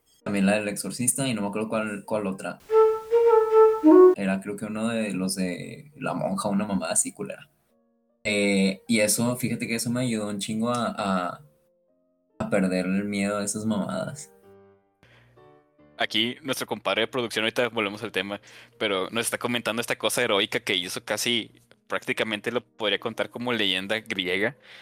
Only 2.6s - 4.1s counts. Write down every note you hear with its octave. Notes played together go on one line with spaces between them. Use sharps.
A4
A#4
A#4
A4
A4
D#4
F#4